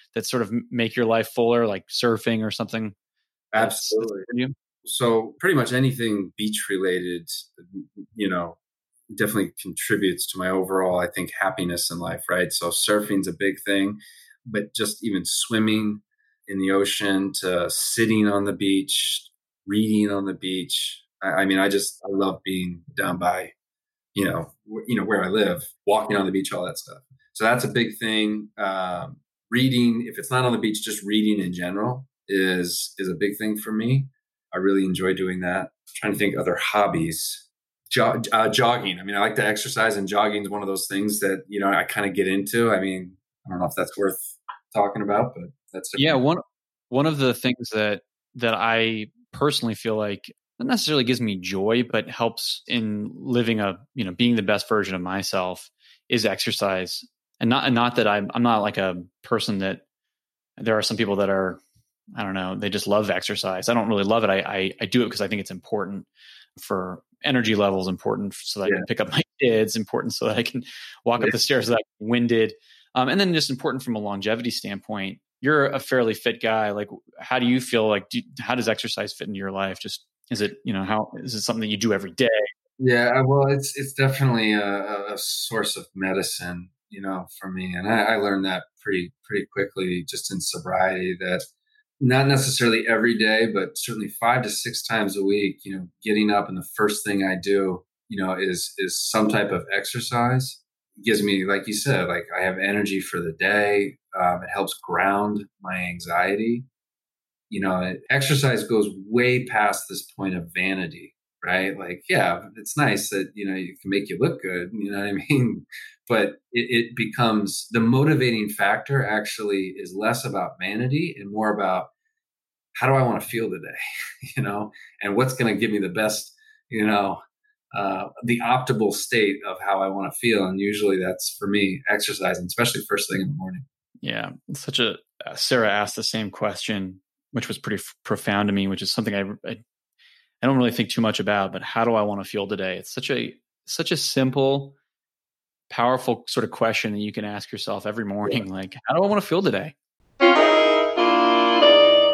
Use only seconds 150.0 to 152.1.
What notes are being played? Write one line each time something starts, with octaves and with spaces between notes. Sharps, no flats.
C4 C#4 F4
D#4 E4 G#4 A#4
A#3 D4 E4 F4
E2 D#4 D5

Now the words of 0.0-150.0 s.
that sort of make your life fuller, like surfing or something? Absolutely. That's, so pretty much anything beach related, you know, definitely contributes to my overall, I think, happiness in life, right? So surfing's a big thing, but just even swimming, in the ocean to sitting on the beach, reading on the beach. I, I mean, I just I love being down by, you know, w- you know where I live, walking on the beach, all that stuff. So that's a big thing. Um, reading, if it's not on the beach, just reading in general is is a big thing for me. I really enjoy doing that. I'm trying to think other hobbies. Jo- uh, jogging. I mean, I like to exercise, and jogging is one of those things that you know I kind of get into. I mean, I don't know if that's worth talking about, but that's yeah one one of the things that that I personally feel like not necessarily gives me joy, but helps in living a you know being the best version of myself is exercise, and not and not that I'm I'm not like a person that there are some people that are I don't know they just love exercise. I don't really love it. I I, I do it because I think it's important for energy levels, important so that yeah. I can pick up my kids, important so that I can walk yeah. up the stairs without winded, um, and then just important from a longevity standpoint you're a fairly fit guy. Like, how do you feel? Like, do, how does exercise fit into your life? Just is it you know how is it something you do every day? Yeah, uh, well, it's it's definitely a, a source of medicine, you know, for me, and I, I learned that pretty pretty quickly just in sobriety that not necessarily every day, but certainly five to six times a week, you know, getting up and the first thing I do, you know, is is some type of exercise. It gives me, like you said, like I have energy for the day. Um, it helps ground my anxiety. You know, exercise goes way past this point of vanity, right? Like, yeah, it's nice that, you know, it can make you look good, you know what I mean? But it, it becomes the motivating factor actually is less about vanity and more about how do I want to feel today, you know, and what's going to give me the best, you know, uh, the optimal state of how I want to feel. And usually that's for me exercising, especially first thing in the morning. Yeah, such a uh, Sarah asked the same question, which was pretty f- profound to me, which is something I, I I don't really think too much about. But how do I want to feel today? It's such a such a simple, powerful sort of question that you can ask yourself every morning. Yeah. Like, how do I want to feel today?